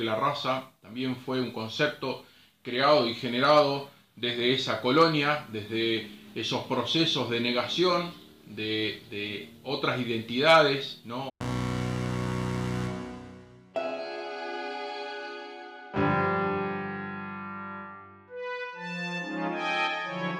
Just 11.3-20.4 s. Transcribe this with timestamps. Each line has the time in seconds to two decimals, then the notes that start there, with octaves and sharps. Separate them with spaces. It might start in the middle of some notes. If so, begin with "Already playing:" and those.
11.40 B1 F#2 B2
13.76 C4 D4 F4 G#4 E5 F#5
15.94 G2 D3 F3 G3
18.29 B4
18.75 F3 A5
19.20 F3 G#3 C#4 D#4 F4
19.51 A4 D#5 G5 G#5
20.04 D3 F3 F#3 E4 C#5